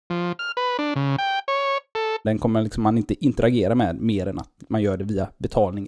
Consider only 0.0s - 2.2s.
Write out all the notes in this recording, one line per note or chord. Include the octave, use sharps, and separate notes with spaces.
F3
F6
B4
D4
C#3
G5
C#5
A4